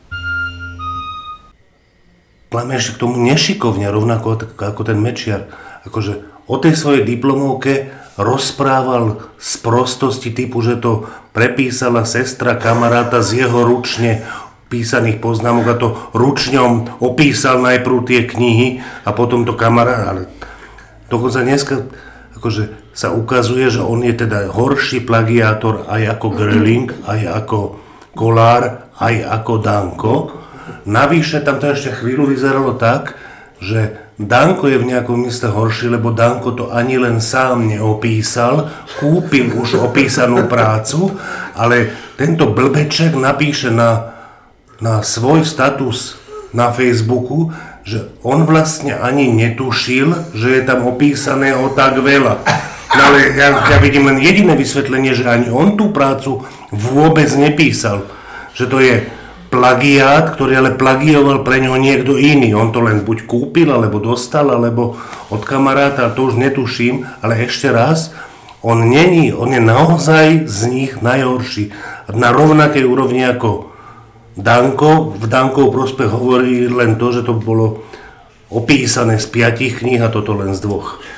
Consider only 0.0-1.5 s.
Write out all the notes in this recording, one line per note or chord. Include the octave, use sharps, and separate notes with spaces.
F2 F6
D#6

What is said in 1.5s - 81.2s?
klame ešte k tomu nešikovne, rovnako ako ten Mečiar. Akože o tej svojej diplomovke rozprával z prostosti typu, že to prepísala sestra kamaráta z jeho ručne písaných poznámok a to ručňom opísal najprv tie knihy a potom to kamarát, ale dokonca dneska akože sa ukazuje, že on je teda horší plagiátor aj ako Gröling, aj ako Kolár, aj ako Danko. Navyše tam to ešte chvíľu vyzeralo tak, že Danko je v nejakom mysle horší, lebo Danko to ani len sám neopísal, kúpil už opísanú prácu, ale tento blbeček napíše na na svoj status na Facebooku, že on vlastne ani netušil, že je tam opísané o tak veľa. No ale ja, ja vidím len jediné vysvetlenie, že ani on tú prácu vôbec nepísal. Že to je plagiát, ktorý ale plagioval pre ňo niekto iný. On to len buď kúpil, alebo dostal, alebo od kamaráta, to už netuším, ale ešte raz, On není, on je naozaj z nich najhorší. Na rovnakej úrovni ako Danko. V Dankov prospech hovorí len to, že to bolo opísané z piatich kníh a toto len z dvoch.